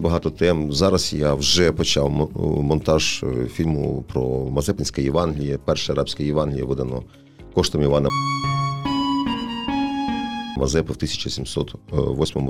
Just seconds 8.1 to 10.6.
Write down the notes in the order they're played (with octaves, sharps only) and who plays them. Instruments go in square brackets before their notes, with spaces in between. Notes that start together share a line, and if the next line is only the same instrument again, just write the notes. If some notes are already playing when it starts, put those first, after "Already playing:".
Already playing: [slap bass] C#3 [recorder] C#6
[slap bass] C#3
[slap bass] C#4 [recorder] B5
[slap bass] A#3 [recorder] A#5
[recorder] B5
A#5
[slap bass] C#4 [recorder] G#5
[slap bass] A#3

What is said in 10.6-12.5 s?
Мазепи в 1708